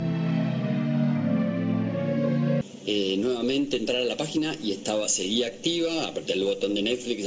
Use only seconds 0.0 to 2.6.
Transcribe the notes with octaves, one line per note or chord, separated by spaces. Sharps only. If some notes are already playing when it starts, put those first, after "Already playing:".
Already playing: C3 E3 A3 C4 E5
D#5
D3 G3 A#3 D4 D#5
A2 F3 A3 C4 D5
D3 F3 A#3 C#4 C#5
C5